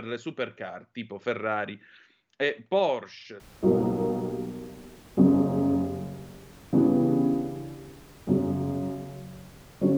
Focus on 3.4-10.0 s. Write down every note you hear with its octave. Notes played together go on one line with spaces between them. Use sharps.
B1 B2 G3 A#3
F#1 F#2 C#3 G3
C#3 E3 B3 D4 G4
F#2 C#3 F#3
D3 F#3 C#4